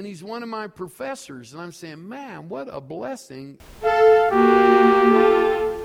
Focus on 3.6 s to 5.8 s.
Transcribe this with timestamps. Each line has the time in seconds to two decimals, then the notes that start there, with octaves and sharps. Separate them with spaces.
3.84 A4 F5
4.31 A#3 F#4 G4
5.10 F4 A4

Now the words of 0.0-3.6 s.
he's one of my professors. And I'm saying, man, what a blessing